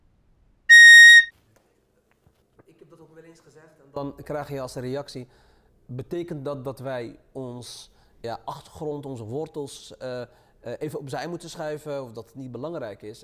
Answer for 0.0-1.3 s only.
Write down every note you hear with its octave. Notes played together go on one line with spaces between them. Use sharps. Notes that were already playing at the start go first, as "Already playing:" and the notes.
A#6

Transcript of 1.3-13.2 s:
Ik heb dat ook wel eens gezegd. En dan krijg je als reactie, betekent dat dat wij ons ja, achtergrond, onze wortels uh, uh, even opzij moeten schuiven of dat het niet belangrijk is.